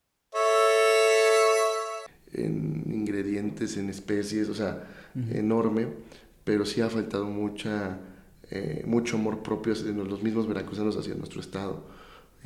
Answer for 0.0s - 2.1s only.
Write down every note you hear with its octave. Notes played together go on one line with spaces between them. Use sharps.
A4 C#5 E5